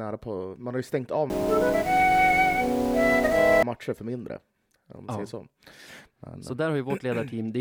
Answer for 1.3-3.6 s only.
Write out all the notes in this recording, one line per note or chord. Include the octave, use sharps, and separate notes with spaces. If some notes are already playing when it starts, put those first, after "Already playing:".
Already playing: F#2 C#3 G#3 D#4 F#4
A4
B4
E5
F#2 C#3 E3 F#5
F#2 C#3 F#3 B3
E5
D#5
G#2 D#3 G#3 B3 E5